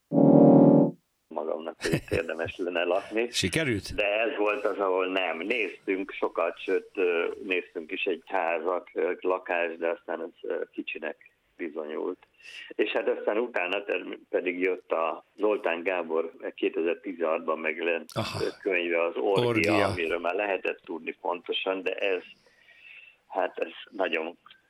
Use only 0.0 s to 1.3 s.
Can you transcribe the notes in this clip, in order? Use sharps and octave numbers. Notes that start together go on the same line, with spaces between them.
D3 D#3 F3 G3 A#3 C#4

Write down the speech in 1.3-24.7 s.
magamnak, hogy itt érdemes lenne lakni. Sikerült? De ez volt az, ahol nem. Néztünk sokat, sőt néztünk is egy házak, lakás, de aztán ez kicsinek bizonyult. És hát aztán utána pedig jött a Zoltán Gábor 2016-ban megjelent könyve, az Orgia, Orgia, amiről már lehetett tudni pontosan, de ez hát ez nagyon